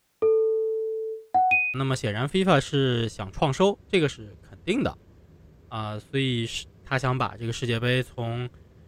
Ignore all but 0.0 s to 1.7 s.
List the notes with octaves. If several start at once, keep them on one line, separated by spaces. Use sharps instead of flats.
A4
F#5
D#7